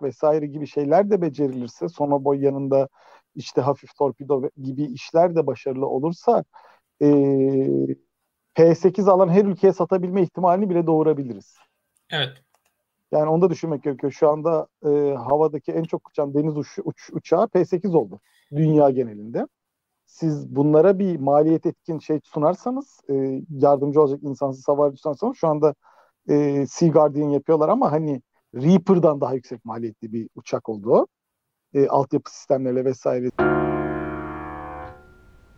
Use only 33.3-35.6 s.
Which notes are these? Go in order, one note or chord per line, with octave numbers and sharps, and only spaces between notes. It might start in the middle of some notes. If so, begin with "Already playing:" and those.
D2 D#4 F4 F6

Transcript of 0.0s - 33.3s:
vesaire gibi şeyler de becerilirse sonoboy yanında işte hafif torpido gibi işler de başarılı olursa e, P8 alan her ülkeye satabilme ihtimalini bile doğurabiliriz. Evet. Yani onu da düşünmek gerekiyor. Şu anda e, havadaki en çok uçan deniz uç, uç, uçağı P8 oldu. Dünya genelinde. Siz bunlara bir maliyet etkin şey sunarsanız, e, yardımcı olacak insansız hava sunarsanız şu anda e, Sea Guardian yapıyorlar ama hani Reaper'dan daha yüksek maliyetli bir uçak oldu o. E, altyapı sistemlerle vesaire.